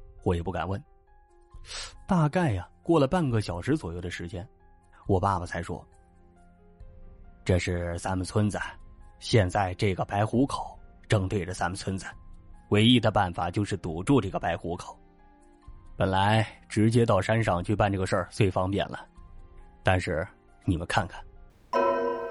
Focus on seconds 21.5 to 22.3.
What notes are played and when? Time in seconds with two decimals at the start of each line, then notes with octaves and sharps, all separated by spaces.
21.73 F4 A#4 C#5 E5 B5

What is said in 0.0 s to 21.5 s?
我也不敢问。大概呀，过了半个小时左右的时间，我爸爸才说：“这是咱们村子，现在这个白虎口正对着咱们村子，唯一的办法就是堵住这个白虎口。本来直接到山上去办这个事儿最方便了，但是你们看看，